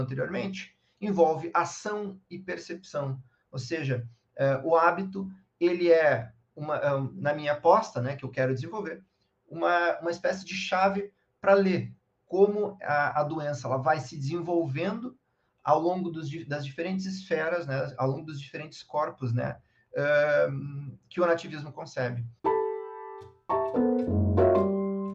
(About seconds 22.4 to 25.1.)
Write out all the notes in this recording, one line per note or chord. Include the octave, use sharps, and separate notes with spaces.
G4 A4 A5 B5
G4 E5 A5 A#5 C#6
B3 A4 A#4 C5
F#1 G#2
F4 F#4 A#4 C#5 D#5 E5
G3 C6